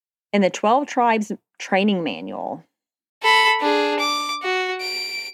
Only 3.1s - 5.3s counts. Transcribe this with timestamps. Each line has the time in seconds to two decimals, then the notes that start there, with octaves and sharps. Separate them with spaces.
3.22 A4 B5
3.60 D4 G#4
4.00 D6
4.42 F#4
4.81 D7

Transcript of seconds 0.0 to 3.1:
In the 12 tribes training manual,